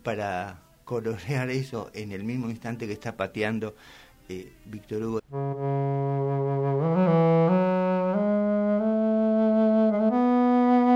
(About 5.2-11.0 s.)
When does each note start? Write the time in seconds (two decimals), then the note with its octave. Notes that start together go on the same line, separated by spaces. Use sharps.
5.31 C#3
5.53 C#3
6.84 E3
6.95 F#3
7.07 E3
7.49 F#3
8.15 G#3
8.79 A3
9.91 G#3
10.00 A3
10.11 B3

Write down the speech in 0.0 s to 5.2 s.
para colorear eso en el mismo instante que está pateando, eh, Víctor Hugo